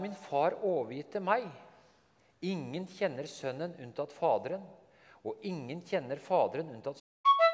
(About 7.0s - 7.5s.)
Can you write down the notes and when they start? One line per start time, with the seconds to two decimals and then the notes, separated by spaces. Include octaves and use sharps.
7.25 C#6
7.38 E5